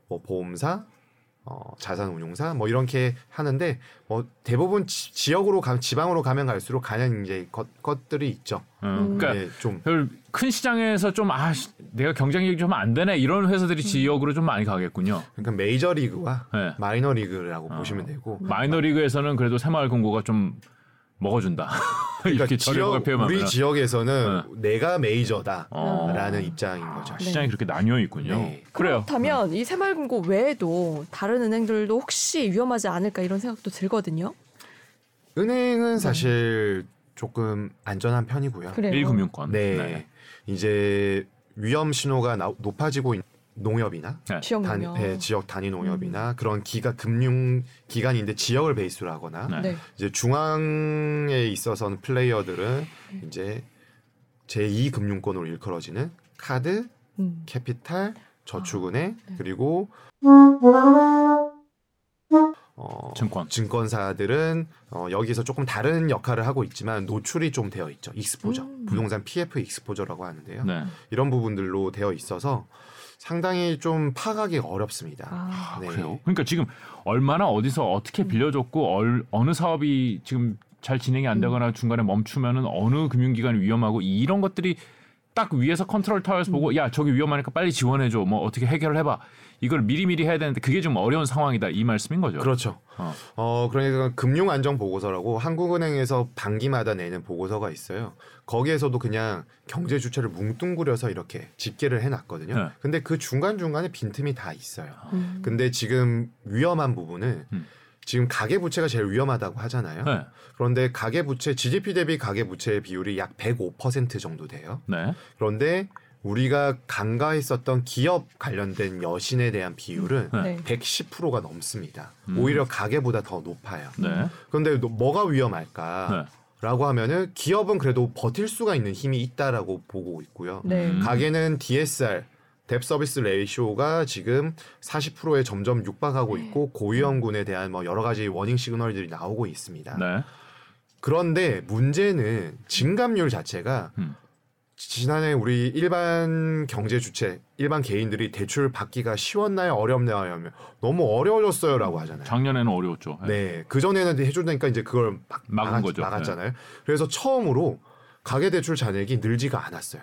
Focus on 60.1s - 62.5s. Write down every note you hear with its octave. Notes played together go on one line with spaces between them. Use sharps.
C#4
B3
C4
C#4
D4
D#4